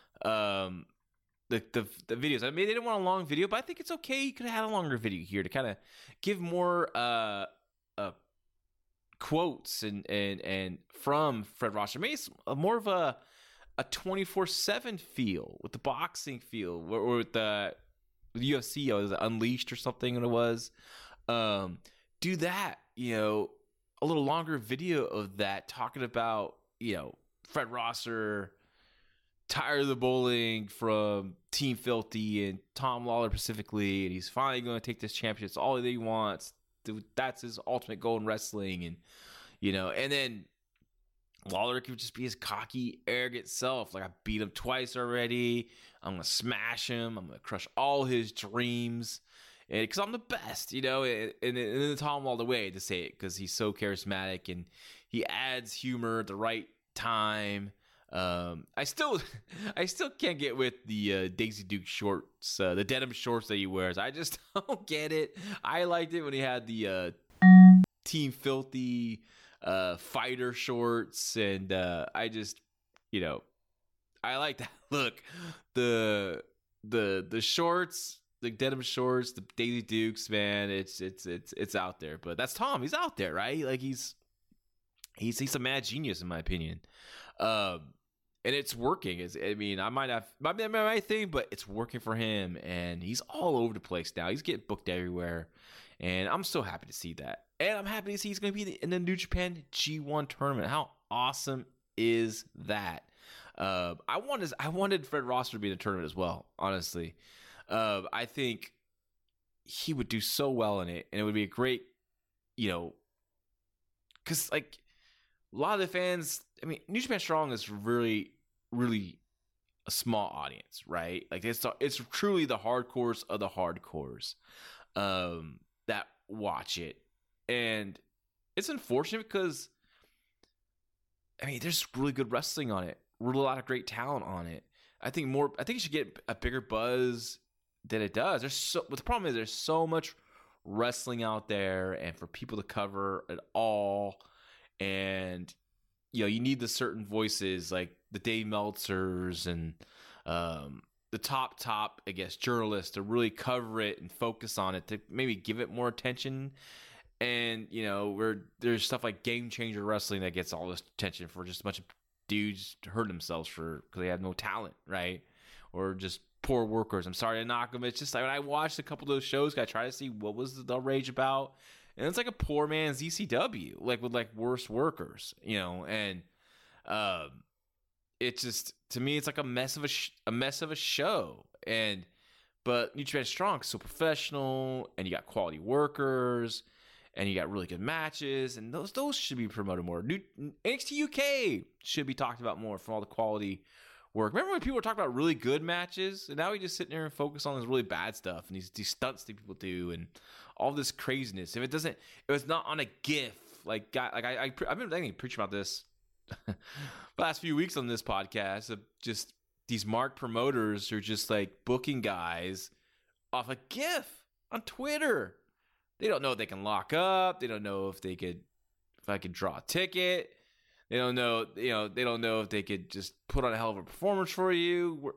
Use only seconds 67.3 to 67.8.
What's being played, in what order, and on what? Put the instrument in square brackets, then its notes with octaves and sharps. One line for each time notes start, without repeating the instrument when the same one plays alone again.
[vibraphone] F#3